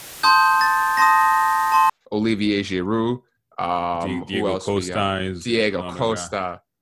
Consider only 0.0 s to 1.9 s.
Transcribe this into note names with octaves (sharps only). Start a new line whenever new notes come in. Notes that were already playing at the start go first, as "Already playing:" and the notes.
A5 C6 D#6 G6
A6
A5 C6 D#6 A#6
A5 C6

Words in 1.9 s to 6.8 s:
Olivier Giroud. Um, Diego Costa. Diego Costa.